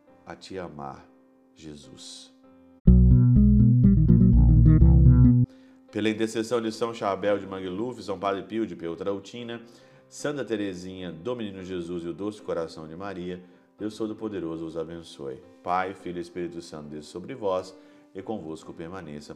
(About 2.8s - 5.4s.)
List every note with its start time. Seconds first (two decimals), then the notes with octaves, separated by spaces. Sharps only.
2.87 B1 F#3
3.11 B2
3.36 B1 G#3
3.59 B2
3.84 A#1 G3
3.97 D#3
4.08 A#2 F3
4.20 F#3
4.33 A#1 D3
4.49 D#3
4.56 A#2
4.66 D#3
4.81 C2 E3
5.06 B2
5.24 B3